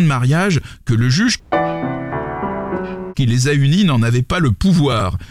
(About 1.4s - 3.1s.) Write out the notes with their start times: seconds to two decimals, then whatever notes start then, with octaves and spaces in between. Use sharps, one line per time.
1.52 E3 D5 F#5
1.82 C3
2.12 D2
2.42 G3
2.72 F#3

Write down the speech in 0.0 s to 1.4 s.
de mariage que le juge